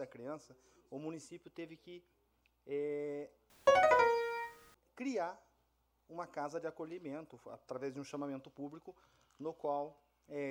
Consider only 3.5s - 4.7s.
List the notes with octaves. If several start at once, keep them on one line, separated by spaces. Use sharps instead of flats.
C#5
F#5
D#5
B4
A#4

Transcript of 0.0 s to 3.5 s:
da criança, o município teve que é,